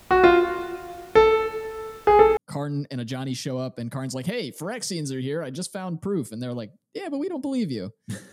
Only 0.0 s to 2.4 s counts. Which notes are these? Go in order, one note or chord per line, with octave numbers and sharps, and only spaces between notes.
F#4
F4
A4
G#4
A4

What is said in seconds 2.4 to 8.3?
Karn and Ajani show up, and Karn's like, "Hey, Phyrexians are here. I just found proof." And they're like, "Yeah, but we don't believe you."